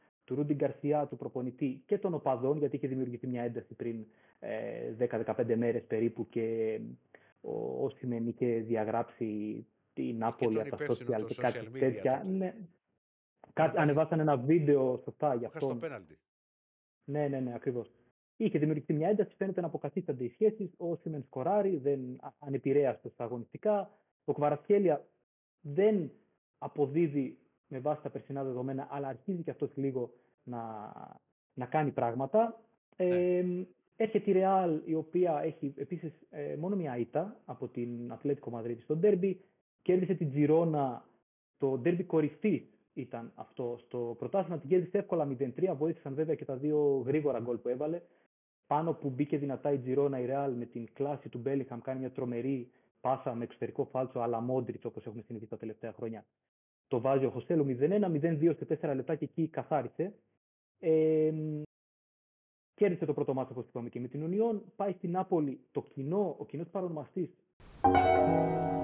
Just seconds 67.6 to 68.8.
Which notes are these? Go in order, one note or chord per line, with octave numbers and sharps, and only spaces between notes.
F#2 G5
F#5
E5
D#5 F#5
E3